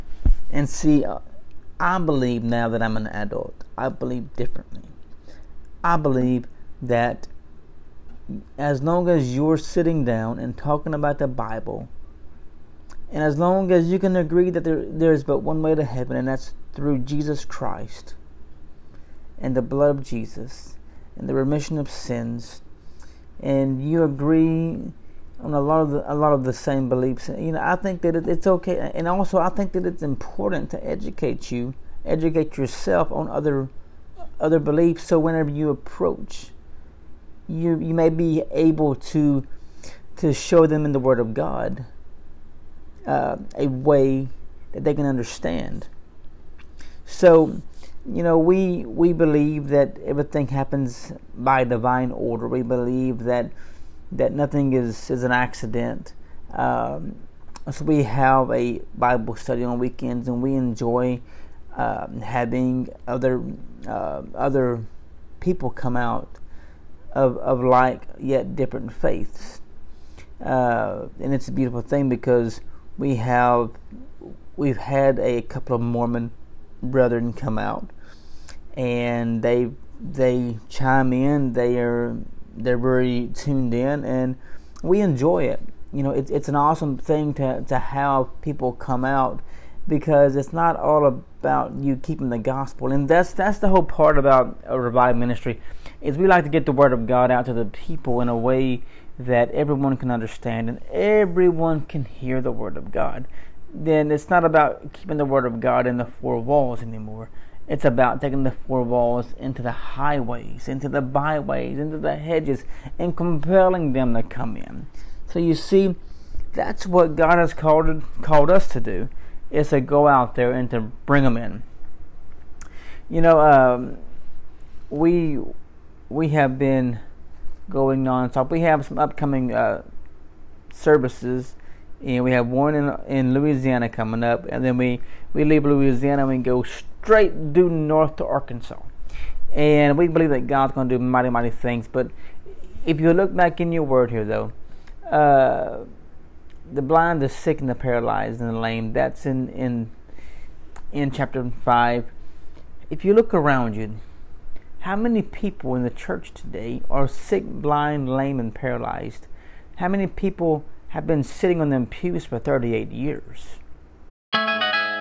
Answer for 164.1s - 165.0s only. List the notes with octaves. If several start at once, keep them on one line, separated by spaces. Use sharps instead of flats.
A3 E5 G#5
E5 G#5
G#2
D#5 F#5
G#2 E5 G#5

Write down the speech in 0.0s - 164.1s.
And see, uh, I believe now that I'm an adult, I believe differently. I believe that as long as you're sitting down and talking about the Bible, and as long as you can agree that there, there's but one way to heaven, and that's through Jesus Christ and the blood of Jesus and the remission of sins, and you agree on a lot of the, a lot of the same beliefs. You know, I think that it, it's okay, and also I think that it's important to educate you, educate yourself on other other beliefs. So whenever you approach, you you may be able to to show them in the Word of God uh, a way that they can understand. So, you know, we we believe that everything happens by divine order. We believe that that nothing is is an accident. Um, so we have a Bible study on weekends, and we enjoy uh, having other uh, other people come out of of like yet different faiths, uh, and it's a beautiful thing because we have we've had a couple of Mormon brethren come out, and they they chime in. They are they're very tuned in, and we enjoy it you know, it's it's an awesome thing to to have people come out because it's not all about you keeping the gospel, and that's that's the whole part about a revived ministry is we like to get the word of God out to the people in a way that everyone can understand and everyone can hear the word of God. Then it's not about keeping the word of God in the four walls anymore. It's about taking the four walls into the highways, into the byways, into the hedges, and compelling them to come in. So you see, that's what God has called called us to do, is to go out there and to bring them in. You know, um, we we have been going nonstop. We have some upcoming uh, services, and we have one in in Louisiana coming up, and then we we leave Louisiana and we go straight due north to Arkansas, and we believe that God's going to do mighty mighty things. But if you look back in your word here, though uh, the blind, the sick, and the paralyzed, and the lame. That's in in in chapter five. If you look around you, how many people in the church today are sick, blind, lame, and paralyzed? How many people have been sitting on them pews for 38 years?